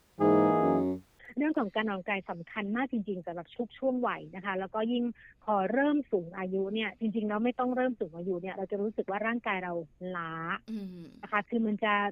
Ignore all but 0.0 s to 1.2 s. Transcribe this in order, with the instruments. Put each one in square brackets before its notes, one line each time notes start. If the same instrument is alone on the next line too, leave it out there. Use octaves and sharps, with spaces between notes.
[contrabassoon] G#2 [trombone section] E3 A#3 D#4 G#4
[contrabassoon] F#2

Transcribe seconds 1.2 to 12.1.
เรื่องของการออกกำลังกายสำคัญมากจริงๆสำหรับชุกช่วงวัยนะคะ แล้วก็ยิ่งพอเริ่มสูงอายุเนี่ย จริงๆเราไม่ต้องเริ่มสูงอายุเนี่ยเราจะรู้สึกว่าร่างกายเราล้านะคะ คือมันจะ